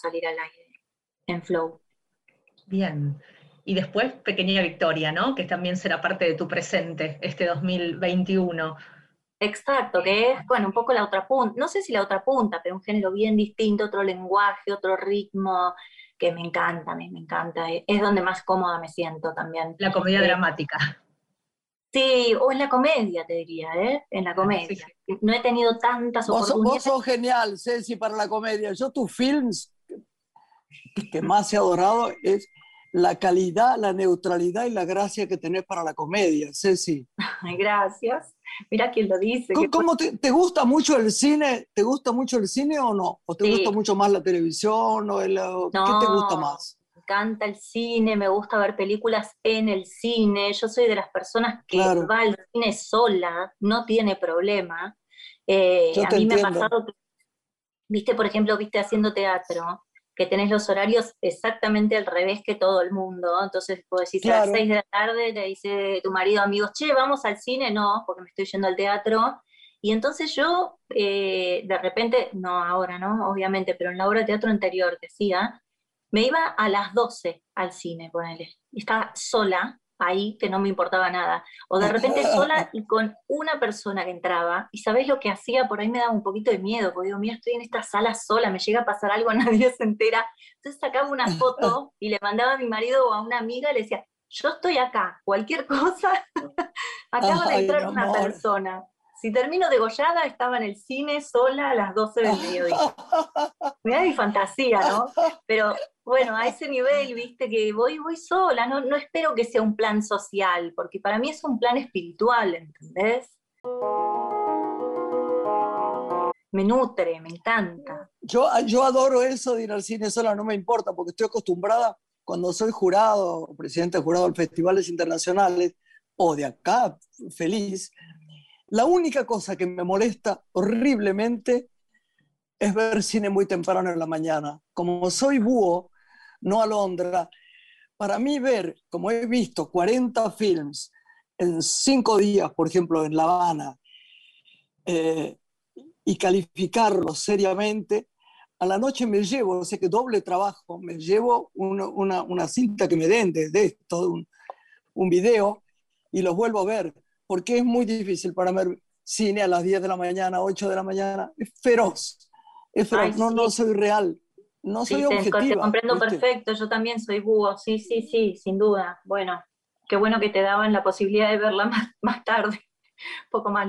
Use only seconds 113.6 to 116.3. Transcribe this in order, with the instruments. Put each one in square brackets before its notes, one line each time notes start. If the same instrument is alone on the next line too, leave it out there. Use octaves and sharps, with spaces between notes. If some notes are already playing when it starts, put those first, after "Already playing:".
[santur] B3
G#3
F4
A#3
G#4
D#4
F#4
B3
F4
B3
B3
G#3
C#4
F#3
B3
F3